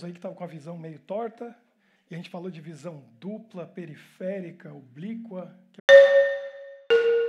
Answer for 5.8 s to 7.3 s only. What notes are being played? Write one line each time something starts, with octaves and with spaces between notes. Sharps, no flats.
C#5
A#4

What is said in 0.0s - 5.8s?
aí que estavam com a visão meio torta. E a gente falou de visão dupla, periférica, oblíqua. que